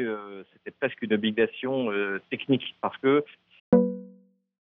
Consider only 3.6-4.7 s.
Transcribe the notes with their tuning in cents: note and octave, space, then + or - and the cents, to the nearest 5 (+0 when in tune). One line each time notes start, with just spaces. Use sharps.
G3 -45 A#3 +30 B4 +0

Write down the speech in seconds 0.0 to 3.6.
euh, c'était presque une obligation technique, parce que,